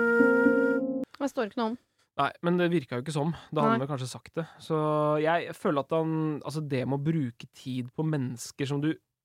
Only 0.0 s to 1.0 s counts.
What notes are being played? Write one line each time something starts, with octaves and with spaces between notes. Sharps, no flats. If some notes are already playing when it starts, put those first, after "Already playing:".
Already playing: A#3 A#4
C4
C4
C#4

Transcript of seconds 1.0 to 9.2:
Det står ikke noe om. Nei, men det virka jo ikke som. Da hadde han vel kanskje sagt det. Så jeg føler at han Altså, det med å bruke tid på mennesker som du